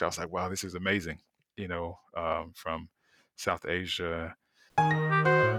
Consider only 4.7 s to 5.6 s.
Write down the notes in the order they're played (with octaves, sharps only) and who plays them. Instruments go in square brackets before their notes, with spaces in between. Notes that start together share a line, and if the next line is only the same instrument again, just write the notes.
[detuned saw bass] D#3 [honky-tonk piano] G#5
[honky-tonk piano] A#6
[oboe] G4
[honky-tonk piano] F#4 [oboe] C5
[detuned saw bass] A2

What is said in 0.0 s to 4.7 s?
I was like, wow, this is amazing. You know, um, from South Asia,